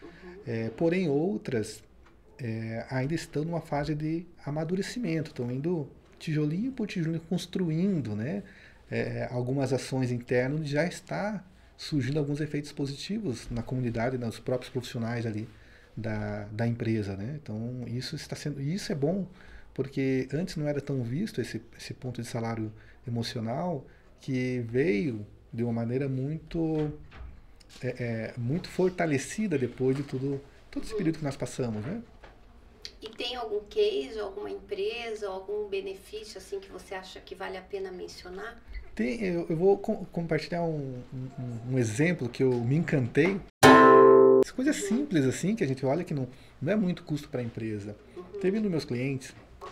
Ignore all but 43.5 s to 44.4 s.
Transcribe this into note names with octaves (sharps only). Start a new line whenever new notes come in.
C3 C4 E4 A4